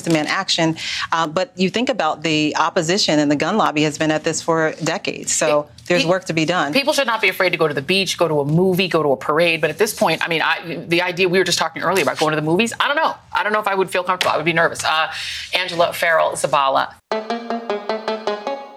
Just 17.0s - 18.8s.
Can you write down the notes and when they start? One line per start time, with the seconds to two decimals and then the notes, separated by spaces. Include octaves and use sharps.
17.12 A3
17.30 A#3
17.50 A#3
17.70 G#3
17.89 A3
18.08 A3
18.27 G#3
18.47 C#4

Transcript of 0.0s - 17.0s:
Demand Action. Uh, but you think about the opposition and the gun lobby has been at this for decades. So it, there's it, work to be done. People should not be afraid to go to the beach, go to a movie, go to a parade. But at this point, I mean, I, the idea we were just talking earlier about going to the movies, I don't know. I don't know if I would feel comfortable. I would be nervous. Uh, Angela Ferrell Zabala,